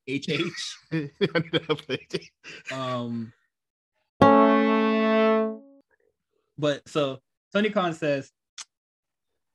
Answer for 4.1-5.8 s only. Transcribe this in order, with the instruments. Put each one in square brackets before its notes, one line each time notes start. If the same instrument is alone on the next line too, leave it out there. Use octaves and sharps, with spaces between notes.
[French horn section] A3 [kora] C#4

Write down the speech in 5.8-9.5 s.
but so Tony Khan says